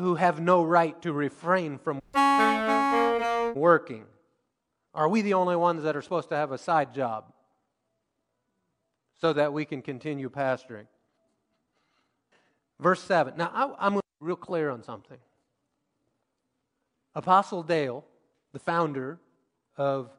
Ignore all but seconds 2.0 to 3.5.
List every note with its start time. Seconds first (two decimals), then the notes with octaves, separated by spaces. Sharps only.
2.12 C#4
2.39 A3
2.66 C#4
2.92 A#3
3.19 A#3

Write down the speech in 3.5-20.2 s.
working? Are we the only ones that are supposed to have a side job so that we can continue pastoring? Verse 7. Now, I, am real clear on something. Apostle Dale, the founder of